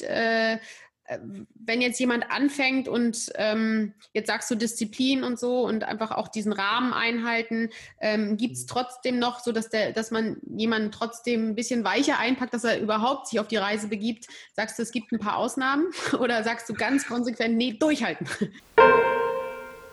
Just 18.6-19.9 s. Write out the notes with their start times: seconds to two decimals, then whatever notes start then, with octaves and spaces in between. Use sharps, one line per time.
18.78 A#4 C5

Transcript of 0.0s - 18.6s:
Äh, wenn jetzt jemand anfängt und ähm, jetzt sagst du Disziplin und so und einfach auch diesen Rahmen einhalten, ähm, gibt es mhm. trotzdem noch so, dass der, dass man jemanden trotzdem ein bisschen weicher einpackt, dass er überhaupt sich auf die Reise begibt? Sagst du, es gibt ein paar Ausnahmen oder sagst du ganz konsequent, nee, durchhalten?